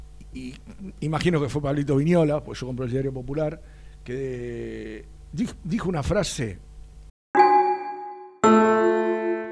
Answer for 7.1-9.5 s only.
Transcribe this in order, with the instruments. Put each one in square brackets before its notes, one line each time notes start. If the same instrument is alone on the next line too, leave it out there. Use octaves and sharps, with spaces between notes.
[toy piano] D4 F#4 G#5
[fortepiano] A3 [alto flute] F4 [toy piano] E6